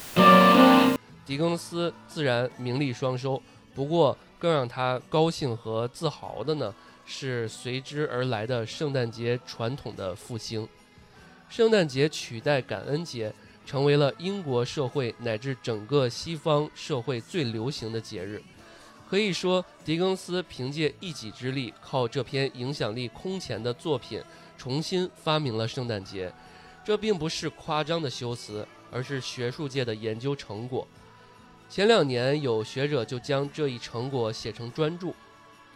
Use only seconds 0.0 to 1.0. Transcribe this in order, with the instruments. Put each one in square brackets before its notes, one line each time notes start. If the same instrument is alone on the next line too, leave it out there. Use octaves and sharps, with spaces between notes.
[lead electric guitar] C3 A#3 [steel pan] F#3 [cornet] D5
[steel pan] C4 [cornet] D4